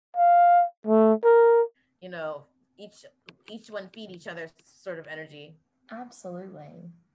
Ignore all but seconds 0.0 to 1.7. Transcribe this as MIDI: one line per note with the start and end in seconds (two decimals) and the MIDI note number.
0.17 0.64 77
0.87 1.13 57
1.24 1.62 70